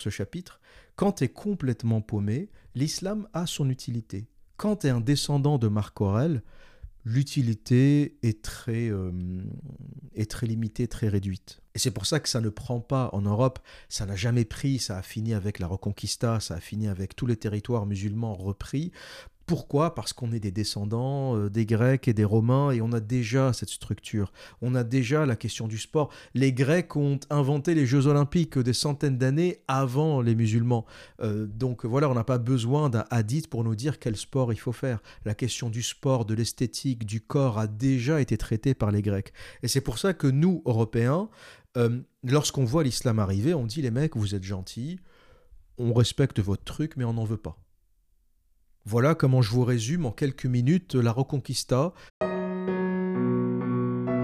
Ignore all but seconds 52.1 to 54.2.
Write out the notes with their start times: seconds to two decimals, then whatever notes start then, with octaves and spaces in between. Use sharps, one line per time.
52.21 F#3 D#5
52.68 F#3
53.15 B2
53.61 B2
54.07 B2 E5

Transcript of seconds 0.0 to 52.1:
ce chapitre, quand tu es complètement paumé, l'islam a son utilité. Quand tu es un descendant de Marc Aurèle, l'utilité est très, euh, est très limitée, très réduite. Et c'est pour ça que ça ne prend pas en Europe, ça n'a jamais pris, ça a fini avec la Reconquista, ça a fini avec tous les territoires musulmans repris, pourquoi? Parce qu'on est des descendants euh, des Grecs et des Romains et on a déjà cette structure. On a déjà la question du sport. Les Grecs ont inventé les Jeux olympiques des centaines d'années avant les musulmans. Euh, donc voilà, on n'a pas besoin d'un hadith pour nous dire quel sport il faut faire. La question du sport, de l'esthétique, du corps a déjà été traitée par les Grecs. Et c'est pour ça que nous, Européens, euh, lorsqu'on voit l'islam arriver, on dit les mecs, vous êtes gentils, on respecte votre truc, mais on n'en veut pas. Voilà comment je vous résume en quelques minutes la Reconquista.